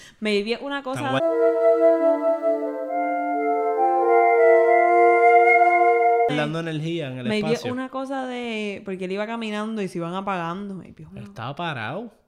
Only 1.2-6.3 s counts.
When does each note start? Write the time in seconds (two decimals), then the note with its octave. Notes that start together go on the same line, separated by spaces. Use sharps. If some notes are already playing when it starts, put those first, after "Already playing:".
Already playing: E4 E5
1.30 A#4
1.51 A#4
1.74 E4
1.97 D4
2.20 D4
2.41 A4
2.63 C5
2.86 D4 F5
3.08 D4
3.31 A4
3.53 C5
3.75 F4 G5
3.98 A#4
4.05 F5
4.21 A#4
4.35 E5
4.42 F4
4.65 F4 F5
4.88 A#4
5.10 A#4
5.33 F4
5.55 F4
5.77 A#4
5.99 A#4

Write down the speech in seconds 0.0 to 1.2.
Me vi una cosa Están de...